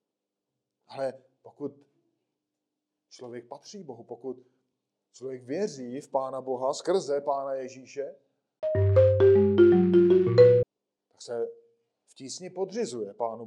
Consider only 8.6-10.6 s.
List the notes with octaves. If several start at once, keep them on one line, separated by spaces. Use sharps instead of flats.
D#5
G2
C5
G4
G#3
F4
F#3
F4
F#4
A#2
B4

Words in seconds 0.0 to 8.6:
Ale pokud člověk patří Bohu, pokud člověk věří v Pána Boha skrze Pána Ježíše,